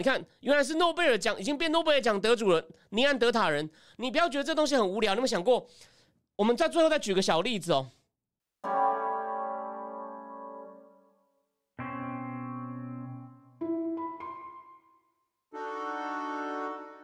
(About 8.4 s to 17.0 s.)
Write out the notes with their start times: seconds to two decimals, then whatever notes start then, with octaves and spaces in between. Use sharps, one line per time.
8.64 G3 A3 C#4 C#5
11.79 B2 C4 C#4
13.61 E4
13.97 B5
14.20 C6
15.53 D4 D#4 F#4 A4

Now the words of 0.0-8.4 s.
你看，原来是诺贝尔奖已经变诺贝尔奖得主了，尼安德塔人。你不要觉得这东西很无聊，你有没有想过？我们在最后再举个小例子哦。